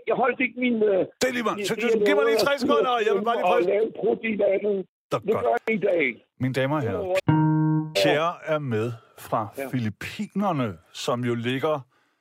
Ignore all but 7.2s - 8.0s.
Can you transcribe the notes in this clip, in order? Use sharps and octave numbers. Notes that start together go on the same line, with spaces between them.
D#3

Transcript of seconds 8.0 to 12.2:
Pierre er med fra Ja. Filippinerne, som jo ligger